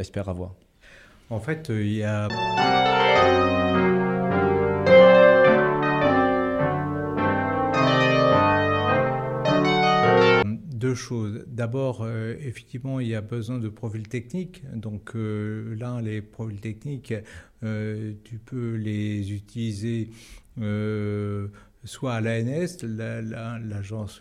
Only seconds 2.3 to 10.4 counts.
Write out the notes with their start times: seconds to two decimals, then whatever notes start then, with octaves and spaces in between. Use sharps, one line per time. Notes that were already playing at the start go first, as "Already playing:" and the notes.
Already playing: A#2 F#3 A3 A5
2.57 C3 G3 A#3 F#5
2.86 A4
2.92 A#4
3.00 C5
3.08 D5
3.15 F#2 F#3 C4 D#5
3.73 C3 F#3 A#3
4.30 F#2 D3 G3 A#3
4.86 A#2 F#3 C4 C5
5.01 D5
5.14 C5
5.44 D3 F#3 A3 D5
5.83 D#5
6.01 F#2 F#3 C4 D5
6.59 F#2 D3 A3
7.16 G2 D#3 A3 C4
7.73 C3 D#3 A3 C4 D#5
7.87 D5
8.00 D#5
8.31 G2 D3 A3
8.88 C3 D#3 A3 C4
9.45 D3 F#3 A3 D#5
9.65 F#5
9.83 D#5
10.03 A#2 F#3 A3 C4 A#4
10.17 A#4
10.21 A4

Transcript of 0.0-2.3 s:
espères avoir? En fait, il y a